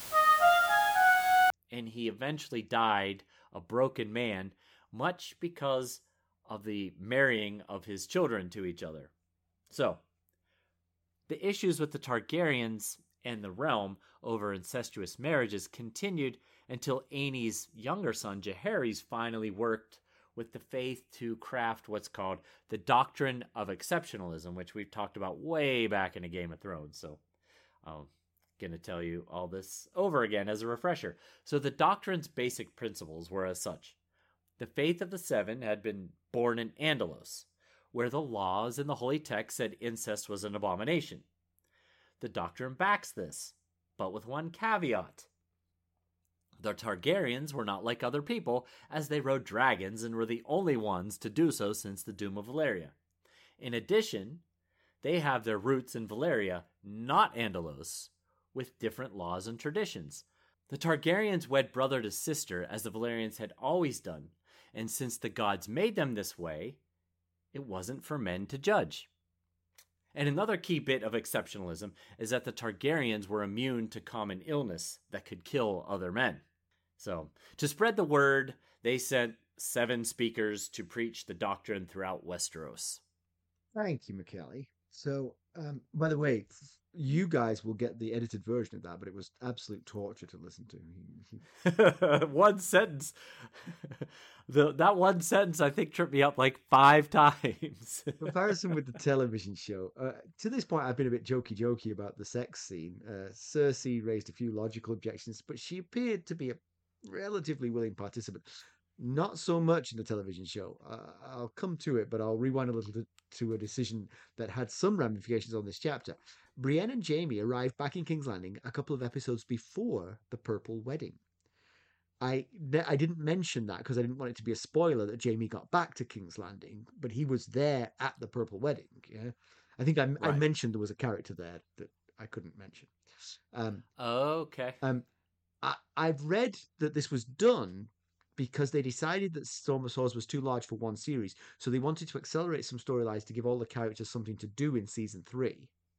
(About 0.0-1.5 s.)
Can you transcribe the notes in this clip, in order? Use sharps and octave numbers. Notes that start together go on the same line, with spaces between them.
D#5
F5
G#5
F#5